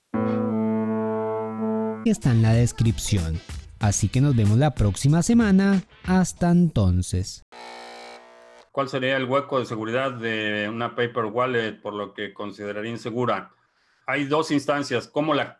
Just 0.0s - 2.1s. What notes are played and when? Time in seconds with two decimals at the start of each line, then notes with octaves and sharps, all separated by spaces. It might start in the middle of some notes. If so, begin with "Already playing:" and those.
0.14 A2 B3
0.50 A3
0.86 A3
1.59 A3